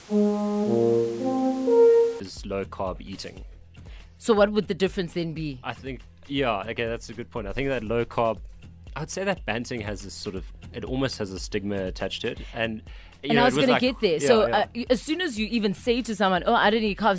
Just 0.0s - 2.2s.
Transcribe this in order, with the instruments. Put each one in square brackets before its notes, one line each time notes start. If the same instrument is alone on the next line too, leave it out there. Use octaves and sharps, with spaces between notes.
[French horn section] G#3
A#2
C4
A#4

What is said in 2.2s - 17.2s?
is low carb eating. So what would the difference then be? I think yeah, okay, that's a good point. I think that low carb, I'd say that Banting has this sort of it almost has a stigma attached to it, and you and know, I it was going to get there. yeah, so yeah. Uh, as soon as you even say to someone, "Oh, I don't eat carbs,"